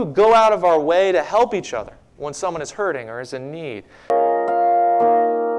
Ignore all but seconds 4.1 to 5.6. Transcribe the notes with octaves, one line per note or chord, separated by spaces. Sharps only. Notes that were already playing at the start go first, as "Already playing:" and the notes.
Already playing: G#3 C#4 F4 A#4 C#5 D#5 F5
F5
A#3 D#4